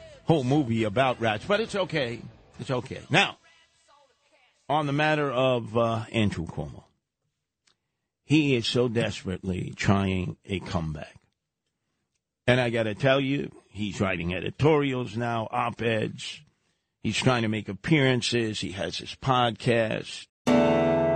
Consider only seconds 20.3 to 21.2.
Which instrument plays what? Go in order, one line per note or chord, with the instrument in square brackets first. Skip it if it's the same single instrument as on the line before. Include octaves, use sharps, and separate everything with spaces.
[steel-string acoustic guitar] E2 D3 A3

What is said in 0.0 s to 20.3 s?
whole movie about rats? But it's okay. It's okay. Now, on the matter of uh, Andrew Cuomo, he is so desperately trying a comeback. And I got to tell you, he's writing editorials now, op eds. He's trying to make appearances. He has his podcast.